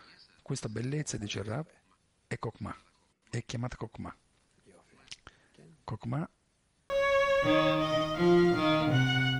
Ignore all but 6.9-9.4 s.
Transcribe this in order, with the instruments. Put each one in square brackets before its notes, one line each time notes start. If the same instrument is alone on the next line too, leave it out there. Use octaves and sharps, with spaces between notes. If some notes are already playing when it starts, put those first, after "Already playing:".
Already playing: [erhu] C#5
[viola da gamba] D#3
[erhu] D#5
[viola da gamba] F3 [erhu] F5
[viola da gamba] D#3
[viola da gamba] C3 [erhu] F#5